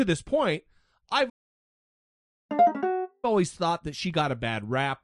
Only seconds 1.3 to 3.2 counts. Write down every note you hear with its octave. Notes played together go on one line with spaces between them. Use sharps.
D4
F5
D#4
C#4
F#4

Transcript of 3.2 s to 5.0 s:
always thought that she got a bad rap